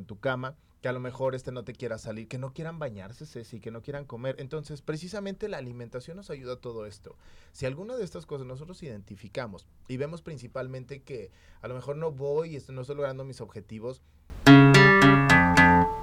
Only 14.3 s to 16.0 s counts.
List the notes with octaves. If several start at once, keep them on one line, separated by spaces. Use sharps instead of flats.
C#3
G3
C#3
F2
F2